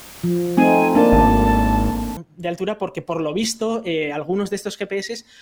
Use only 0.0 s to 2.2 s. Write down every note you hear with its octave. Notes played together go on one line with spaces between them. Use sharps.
F3
A3 C4 D#4 G#5
A#3 D4 A5
G#1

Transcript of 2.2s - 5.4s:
de altura porque por lo visto eh, algunos de estos GPS